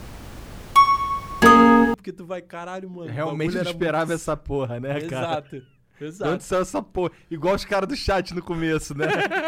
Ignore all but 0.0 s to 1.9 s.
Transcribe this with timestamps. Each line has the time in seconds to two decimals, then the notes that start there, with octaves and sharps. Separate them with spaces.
0.76 C#6
1.42 A#3 C#4 G#4 A#4 D#6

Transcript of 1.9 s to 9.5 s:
porque tu vai, caralho, mano. Realmente não esperava muito- essa porra, né, cara? Exato. Exato. onde saiu essa porra? Igual os caras do chat no começo, né?